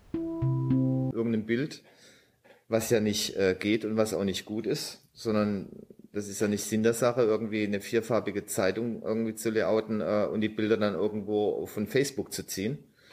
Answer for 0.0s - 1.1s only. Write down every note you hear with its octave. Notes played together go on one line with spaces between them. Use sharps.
E4
C3
C4